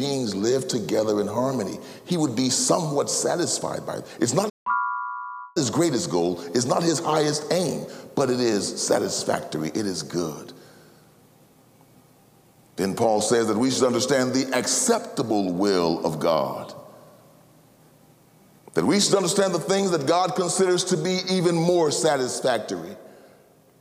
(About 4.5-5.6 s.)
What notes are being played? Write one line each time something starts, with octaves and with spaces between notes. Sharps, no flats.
B5 C#6 D6 F6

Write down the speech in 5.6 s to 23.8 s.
his greatest goal, it's not his highest aim, but it is satisfactory, it is good. Then Paul says that we should understand the acceptable will of God. That we should understand the things that God considers to be even more satisfactory.